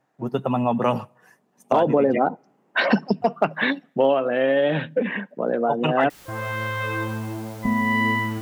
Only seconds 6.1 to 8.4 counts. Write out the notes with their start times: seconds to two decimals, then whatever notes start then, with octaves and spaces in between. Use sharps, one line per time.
6.28 A2 C5
7.65 A3 B3 B5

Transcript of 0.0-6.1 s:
butuh teman ngobrol oh boleh pak. Boleh, boleh Open for banget.